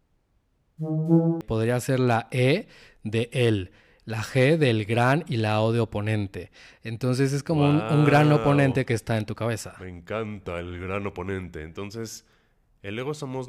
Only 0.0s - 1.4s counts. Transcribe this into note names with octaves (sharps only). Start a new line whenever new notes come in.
D#3
E3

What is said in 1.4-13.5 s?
podría ser la E de él la G del gran y la O de oponente. Entonces es como un, un, gran oponente que está en tu cabeza. Me encanta el gran oponente. Entonces, el ego somos